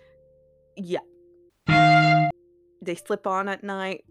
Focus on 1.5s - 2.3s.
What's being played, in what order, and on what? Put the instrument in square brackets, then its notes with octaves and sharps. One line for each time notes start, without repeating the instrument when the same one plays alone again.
[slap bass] D#3 [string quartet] F5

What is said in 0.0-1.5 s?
yeah,